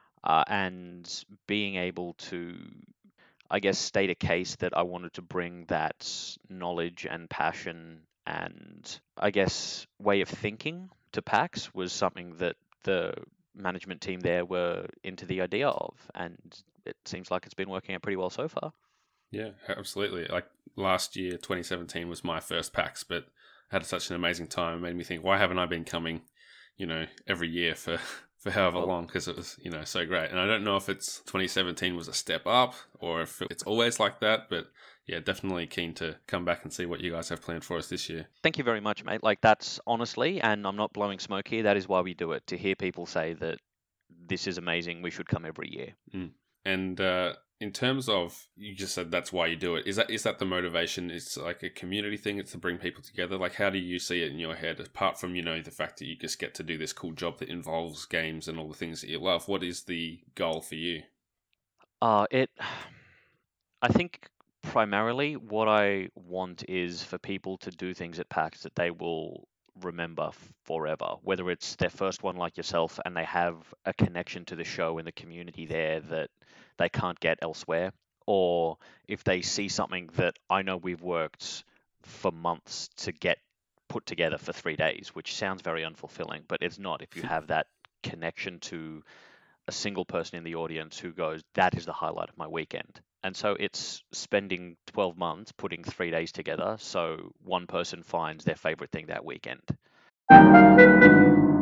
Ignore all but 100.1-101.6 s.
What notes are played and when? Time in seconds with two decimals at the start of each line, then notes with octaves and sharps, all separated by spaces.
100.30 F#1 F#2 D#3 G3 A#3 G5
100.53 F5
100.77 B4
101.00 G#1 G2 D3 F3 B4